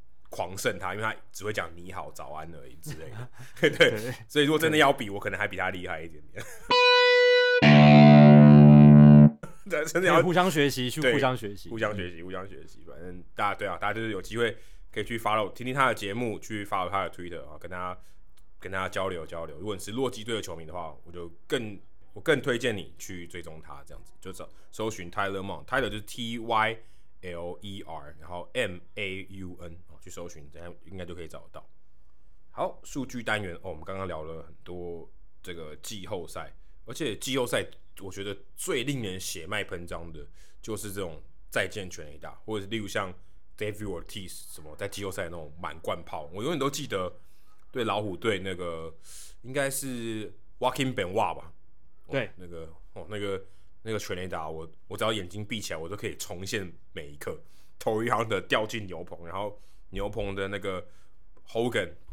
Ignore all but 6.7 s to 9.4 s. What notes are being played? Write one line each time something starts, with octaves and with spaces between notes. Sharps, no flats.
B4
D2